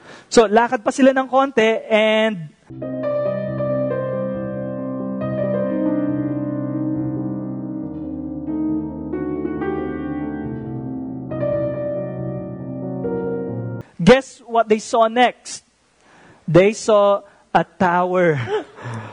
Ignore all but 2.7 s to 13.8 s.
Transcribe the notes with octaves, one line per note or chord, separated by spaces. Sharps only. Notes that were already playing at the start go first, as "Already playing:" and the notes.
Already playing: C2
C4 D#5
C3 D5
G3 D#5
C2
D5
C4
C3 C5
G3
C2
C4
C3
G3
C2 D#5
D5
G3
C5
C3
D#4
D#3 D4
C2
G3
C3
D#3
C2
G3
C3
D#3
D#2
C4
D3
A3 D#4
D#2
D#4
C4
D3 F#4
A3
F#4
D#2
G4
C4
D3
A3
C2
C2
C3
F#3
C2 D#5
D5
C2
C3 D5
F#3
C2
C2
C3
F#3
C2 A#4
C4
A#2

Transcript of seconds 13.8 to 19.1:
Guess what they saw next? They saw a tower.